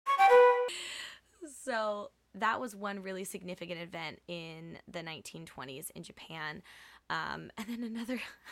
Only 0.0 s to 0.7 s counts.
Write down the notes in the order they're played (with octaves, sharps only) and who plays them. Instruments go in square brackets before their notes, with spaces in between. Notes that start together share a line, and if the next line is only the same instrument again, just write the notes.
[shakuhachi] C#6
G5
B4